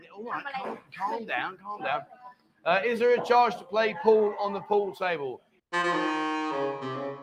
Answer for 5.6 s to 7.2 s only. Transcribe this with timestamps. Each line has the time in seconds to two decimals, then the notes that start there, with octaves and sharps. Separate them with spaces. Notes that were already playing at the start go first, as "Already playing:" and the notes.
5.73 F3
5.83 F3
5.92 D#3
6.51 C#3
6.81 C3
6.96 C#3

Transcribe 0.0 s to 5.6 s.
All right, calm, calm down, calm down. Uh, is there a charge to play pool on the pool table?